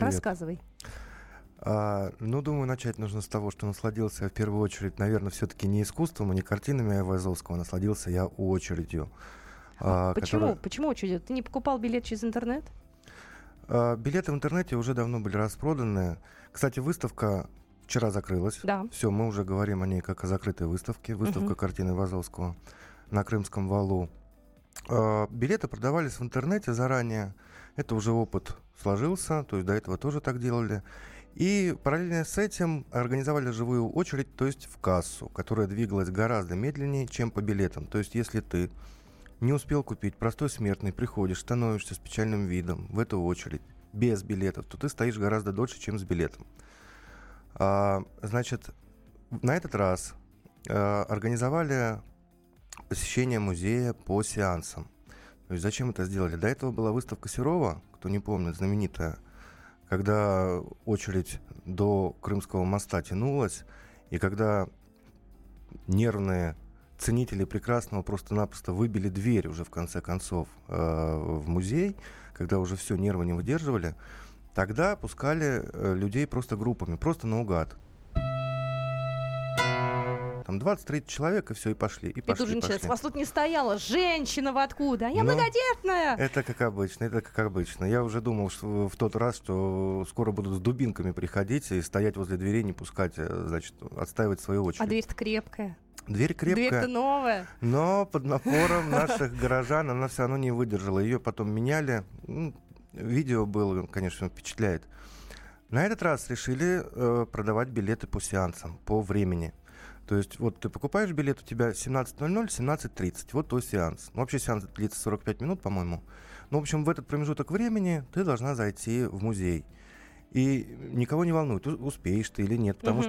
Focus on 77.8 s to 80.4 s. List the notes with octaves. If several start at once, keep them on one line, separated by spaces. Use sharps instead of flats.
C3 E5
B2 B4 F5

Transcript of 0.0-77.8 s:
Рассказывай. А, ну, думаю, начать нужно с того, что насладился я в первую очередь, наверное, все-таки не искусством и не картинами Айвазовского, а насладился я очередью. А, Почему? Которая... Почему очередь? Ты не покупал билет через интернет? А, билеты в интернете уже давно были распроданы. Кстати, выставка вчера закрылась. Да. Все, мы уже говорим о ней как о закрытой выставке. Выставка угу. картины Вазовского на Крымском валу. А, билеты продавались в интернете заранее. Это уже опыт сложился, то есть до этого тоже так делали. И параллельно с этим организовали живую очередь, то есть в кассу, которая двигалась гораздо медленнее, чем по билетам. То есть если ты не успел купить, простой смертный, приходишь, становишься с печальным видом в эту очередь, без билетов, то ты стоишь гораздо дольше, чем с билетом. А, значит, на этот раз а, организовали посещение музея по сеансам. То есть зачем это сделали? До этого была выставка Серова, кто не помнит, знаменитая, когда очередь до Крымского моста тянулась, и когда нервные ценители прекрасного просто-напросто выбили дверь уже в конце концов э, в музей, когда уже все, нервы не выдерживали, тогда пускали э, людей просто группами, просто наугад.